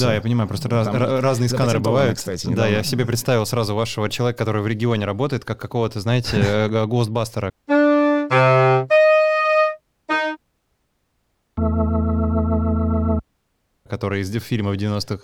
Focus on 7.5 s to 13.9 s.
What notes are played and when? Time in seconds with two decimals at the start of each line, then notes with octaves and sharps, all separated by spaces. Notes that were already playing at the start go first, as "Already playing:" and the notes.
7.69 D4
8.31 C3
8.90 D#5
10.10 D#4
11.57 E2 A3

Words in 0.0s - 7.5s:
Да, я понимаю, просто Там ра- разные сканеры бывают. кстати, да, недавно. я себе представил сразу вашего человека, который в регионе работает, как какого-то, знаете, э, Гостбастера,